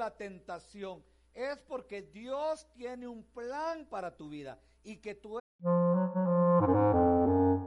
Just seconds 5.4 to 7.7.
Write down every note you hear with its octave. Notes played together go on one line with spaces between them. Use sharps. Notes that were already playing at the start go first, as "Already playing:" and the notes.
F3
F#3
F#3
F3
G#2
F#2
G#2
F2
F#2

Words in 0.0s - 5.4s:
la tentación, es porque Dios tiene un plan para tu vida y que tú